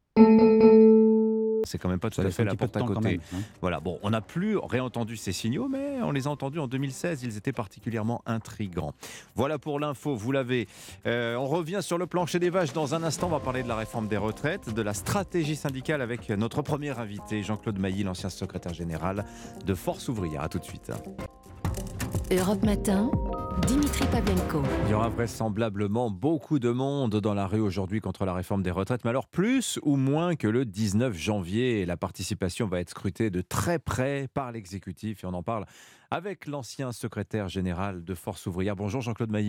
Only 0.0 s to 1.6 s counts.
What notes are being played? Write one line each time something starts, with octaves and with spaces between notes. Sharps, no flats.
A3 A4
A3 A4
A3 A4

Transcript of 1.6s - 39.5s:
C'est quand même pas tout à fait la porte à côté. Hein. Voilà, bon, on n'a plus réentendu ces signaux, mais on les a entendus en 2016. Ils étaient particulièrement intrigants. Voilà pour l'info, vous l'avez. Euh, on revient sur le plancher des vaches dans un instant. On va parler de la réforme des retraites, de la stratégie syndicale avec notre premier invité, Jean-Claude Mailly, l'ancien secrétaire général de Force ouvrière. A tout de suite. Europe Matin, Dimitri Pavlenko. Il y aura vraisemblablement beaucoup de monde dans la rue aujourd'hui contre la réforme des retraites, mais alors plus ou moins que le 19 janvier. La participation va être scrutée de très près par l'exécutif et on en parle avec l'ancien secrétaire général de Force ouvrière. Bonjour Jean-Claude Mailly.